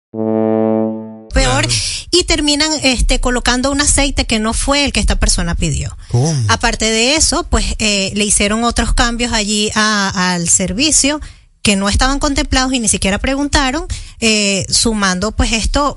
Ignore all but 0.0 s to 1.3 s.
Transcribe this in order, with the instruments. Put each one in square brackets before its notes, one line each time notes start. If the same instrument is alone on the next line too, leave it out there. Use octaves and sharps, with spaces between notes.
[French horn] A2